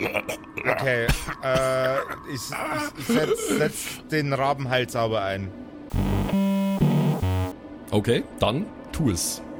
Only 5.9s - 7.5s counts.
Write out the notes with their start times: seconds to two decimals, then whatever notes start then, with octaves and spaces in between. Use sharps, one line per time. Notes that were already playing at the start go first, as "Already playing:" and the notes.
5.94 F#1 G2
6.33 G3
6.80 D3 D#3 F#3 A#3
7.22 F#2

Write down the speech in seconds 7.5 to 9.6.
Okay, dann tu es.